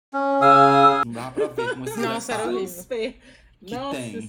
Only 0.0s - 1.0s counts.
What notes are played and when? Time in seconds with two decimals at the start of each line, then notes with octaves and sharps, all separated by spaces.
0.14 C#4
0.41 C#3 F5 G#5 D#6 E6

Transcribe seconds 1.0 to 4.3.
Não dava pra ver como esses Nossa, era horrível. Que Nossa tem.